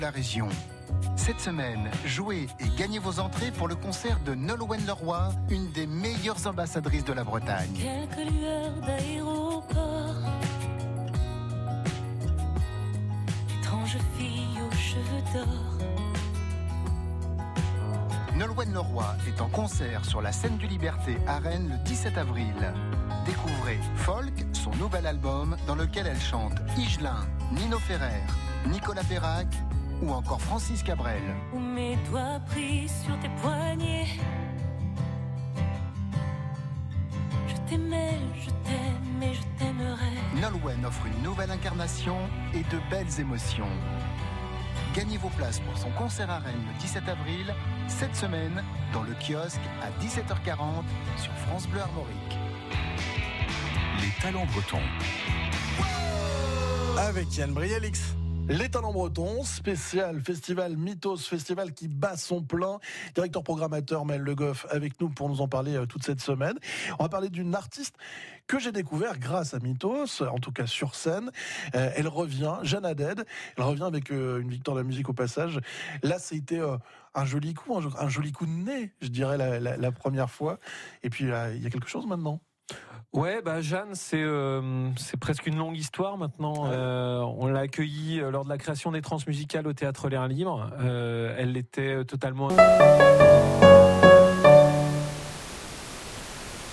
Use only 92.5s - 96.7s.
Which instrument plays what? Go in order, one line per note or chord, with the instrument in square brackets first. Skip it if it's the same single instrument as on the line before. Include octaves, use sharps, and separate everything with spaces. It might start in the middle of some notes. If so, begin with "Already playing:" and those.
Already playing: [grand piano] F#3
E5
D3 D5
C#5
F#1 D5
F#2 C#5
F#3 C#5
D3 D5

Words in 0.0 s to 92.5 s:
la région. Cette semaine, jouez et gagnez vos entrées pour le concert de Nolwenn Leroy, une des meilleures ambassadrices de la Bretagne. Quelques lueurs d'aéroport. Étrange fille aux cheveux d'or. Nolwenn Leroy est en concert sur la scène du Liberté à Rennes le 17 avril. Découvrez Folk, son nouvel album dans lequel elle chante Igelin, Nino Ferrer, Nicolas Perrac ou encore Francis Cabrel. Où mes doigts pris sur tes poignets. Je t'aimais, je t'aime et je t'aimerai. Nolwenn offre une nouvelle incarnation et de belles émotions. Gagnez vos places pour son concert à Rennes le 17 avril, cette semaine, dans le kiosque à 17h40 sur France Bleu Armorique. Les talents bretons. Avec Yann Brialix. Les talents bretons, spécial festival Mythos, festival qui bat son plein. Directeur programmateur Mel Le Goff avec nous pour nous en parler euh, toute cette semaine. On va parler d'une artiste que j'ai découvert grâce à Mythos, en tout cas sur scène. Euh, elle revient, Jeanne Haddad. Elle revient avec euh, une victoire de la musique au passage. Là, c'était un joli coup, un, jo- un joli coup de nez, je dirais la, première fois. Et puis il y a quelque chose maintenant. Ouais, bah Jeanne, c'est euh, c'est presque une longue histoire maintenant. Euh, on l'a accueillie euh, lors de la création des transmusicales au théâtre L'air libre. Euh, elle était totalement